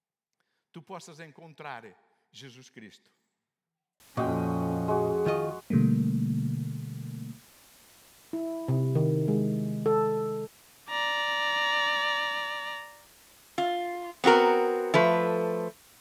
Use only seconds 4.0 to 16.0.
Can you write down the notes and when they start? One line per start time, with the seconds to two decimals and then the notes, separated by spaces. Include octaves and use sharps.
4.17 F2 A#2 C#4 F#4 D#5 G5
4.88 G#3 F#4 G#4
5.26 D#3 F4 D#5
5.70 B2 D3 G3 A3 A#3
8.33 E4
8.68 C3
8.95 D#3
9.28 G#3
9.86 A4
10.90 D5 A#5
13.58 F4
14.24 B3 C4 F#4 A#4
14.94 F3 A3 B4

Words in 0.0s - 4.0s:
tu possas encontrar Jesus Cristo